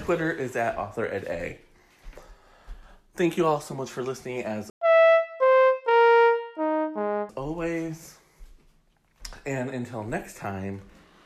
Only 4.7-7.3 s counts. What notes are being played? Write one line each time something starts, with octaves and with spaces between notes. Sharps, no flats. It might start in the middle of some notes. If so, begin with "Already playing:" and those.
E5
C5
A#4
D#4
G#3